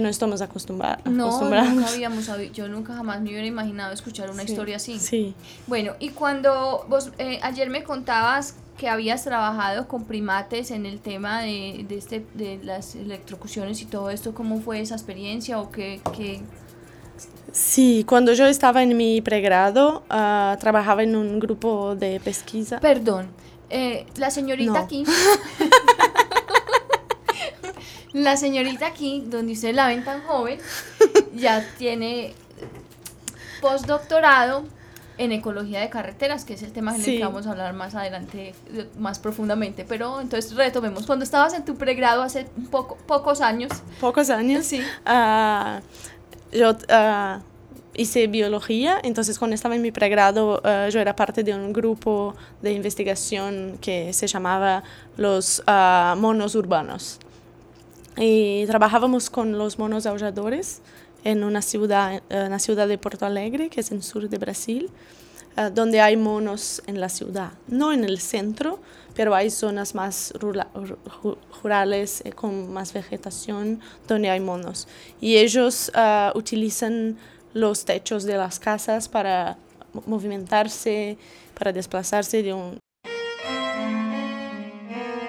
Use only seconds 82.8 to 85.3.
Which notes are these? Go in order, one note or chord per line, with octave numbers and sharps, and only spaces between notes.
A#4
C4 E5
A3 C4
C#4
G#3
A#3 B3